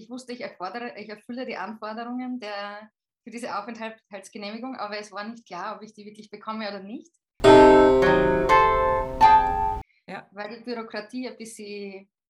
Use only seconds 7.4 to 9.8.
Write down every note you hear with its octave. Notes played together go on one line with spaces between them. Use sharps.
C3 D#4 A4
D#3 F#3
A4 C5
G#4 G5 A5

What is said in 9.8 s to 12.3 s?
Ja. Weil die Bürokratie ein bisschen,